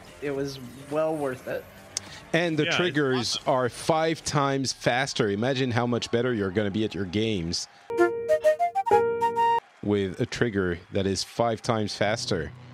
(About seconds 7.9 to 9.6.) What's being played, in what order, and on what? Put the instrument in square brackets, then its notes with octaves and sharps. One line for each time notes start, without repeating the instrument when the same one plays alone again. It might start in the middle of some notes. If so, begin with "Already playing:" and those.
Already playing: [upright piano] A#4
[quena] F4
D#5
D#5
F5
G5
A#5
[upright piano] A#4 [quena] G#5
[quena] A#5
A#5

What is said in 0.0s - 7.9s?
it was well worth it. and the Yeah, it's triggers are five times faster. Imagine how much better you're going to be at your games